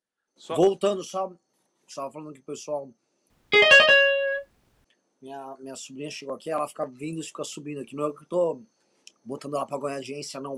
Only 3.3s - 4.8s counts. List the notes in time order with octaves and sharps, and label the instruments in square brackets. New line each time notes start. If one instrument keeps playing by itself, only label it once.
[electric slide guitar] G#4
D#5
C#5
D#5
C#5